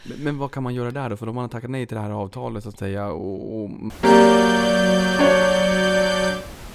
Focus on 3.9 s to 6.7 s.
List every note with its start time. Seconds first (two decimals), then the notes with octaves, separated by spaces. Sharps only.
4.03 F#3 A#3 G4 D5 G6
5.19 D4 C#5